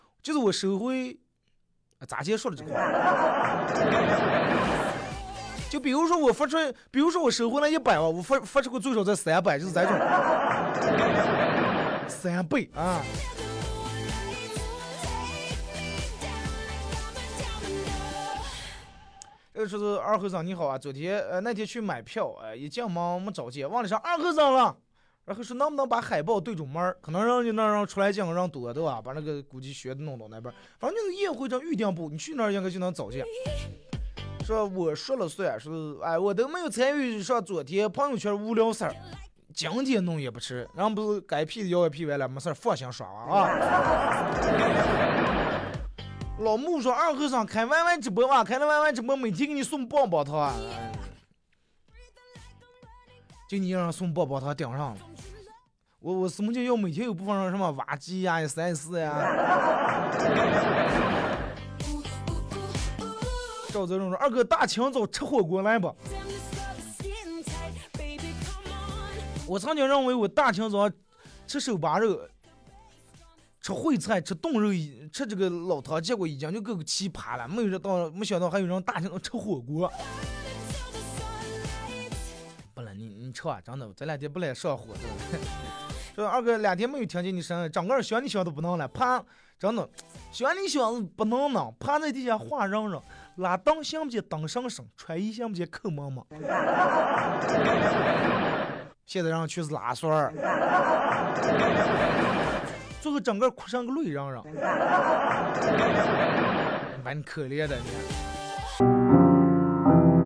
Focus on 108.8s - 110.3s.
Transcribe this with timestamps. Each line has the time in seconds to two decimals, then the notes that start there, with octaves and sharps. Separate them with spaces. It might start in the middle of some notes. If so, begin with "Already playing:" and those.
Already playing: C2 B2 G4
109.09 F#2 D3 F3
109.85 F2 C3 E3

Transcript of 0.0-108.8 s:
就是我收回，咋结束了这个？就比如说我发出，比如说我收回来一百万，我发发出个最少在三百，就是这种，三倍啊。呃说是二和尚你好啊，昨天呃那天去买票，呃一进门没找见，忘了上二和尚了。然后说能不能把海报对准门儿可能让就那让出来见个人多对吧？把那个估计学的弄到那边，反正就是宴会上预定部，你去那儿应该就能找见。说我说了算，说是哎我都没有参与上昨天朋友圈无聊事儿，今天弄也不迟，人不是该 P 的要也 P 完了，没事儿放心耍啊。老穆说二和尚开 YY 直播哇，开了 YY 直播，每天给你送棒棒糖啊。就你让送棒棒糖顶上了。我我什么叫要每天有播放上什么挖机呀、三 S 呀？赵泽荣说：“二哥大清早吃火锅来吧。”我曾经认为我大清早吃手扒肉、吃烩菜、吃冻肉、吃这个老汤，结果已经就够奇葩了。没有到，没想到还有人大清早吃火锅。不了，你你吃啊，真的，这两天不来上火，的。说二哥两天没有听见你声音，整个想你想都不能了，怕真的想你想不能呢，趴在地下画嚷嚷，拉灯行不见灯声声，穿衣行不见口蒙蒙。现在让去是拉栓儿，最后整个哭成个泪嚷嚷，把你 可怜的你。